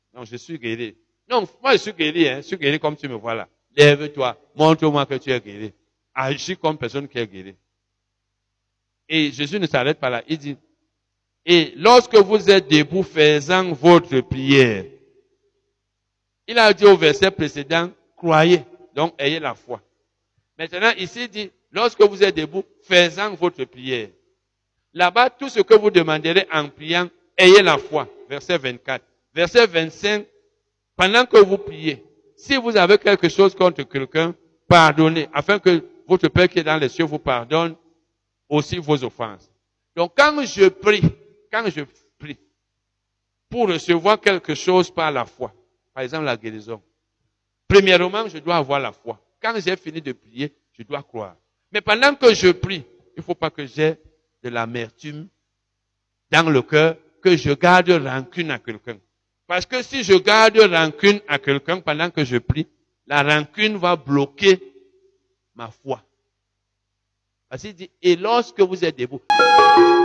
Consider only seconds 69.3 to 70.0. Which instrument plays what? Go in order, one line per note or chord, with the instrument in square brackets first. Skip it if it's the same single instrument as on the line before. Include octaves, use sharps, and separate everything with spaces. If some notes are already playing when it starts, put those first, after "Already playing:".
Already playing: [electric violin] G#5
[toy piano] B4
G#4
F4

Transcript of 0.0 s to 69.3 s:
Non, je suis guéri. Non, moi je suis guéri, hein. Je suis guéri comme tu me vois là. Lève-toi, montre-moi que tu es guéri. Agis comme personne qui est guéri. Et Jésus ne s'arrête pas là. Il dit, et lorsque vous êtes debout faisant votre prière, il a dit au verset précédent, croyez, donc ayez la foi. Maintenant, ici il dit, lorsque vous êtes debout faisant votre prière, là-bas, tout ce que vous demanderez en priant, ayez la foi. Verset 24. Verset 25. Pendant que vous priez, si vous avez quelque chose contre quelqu'un, pardonnez, afin que votre Père qui est dans les cieux vous pardonne aussi vos offenses. Donc quand je prie, quand je prie, pour recevoir quelque chose par la foi, par exemple la guérison, premièrement, je dois avoir la foi. Quand j'ai fini de prier, je dois croire. Mais pendant que je prie, il ne faut pas que j'ai de l'amertume dans le cœur que je garde rancune à quelqu'un. Parce que si je garde rancune à quelqu'un pendant que je prie, la rancune va bloquer ma foi. Et lorsque vous êtes debout.